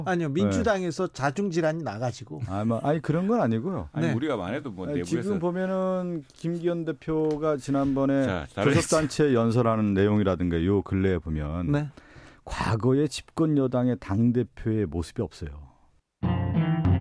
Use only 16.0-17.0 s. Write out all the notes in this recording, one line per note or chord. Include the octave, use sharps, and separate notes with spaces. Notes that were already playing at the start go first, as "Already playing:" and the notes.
B1 F#2 F3
D#3 E3 A3
G#1 F#2 C3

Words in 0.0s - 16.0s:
아니요 민주당에서 네. 자중질환이 나가지고. 아마 뭐, 아니 그런 건 아니고요. 아니 네. 우리가 만해도 뭐 아니, 지금 보면은 김기현 대표가 지난번에 교섭단체 연설하는 내용이라든가 요 근래에 보면 네. 과거의 집권 여당의 당 대표의 모습이 없어요.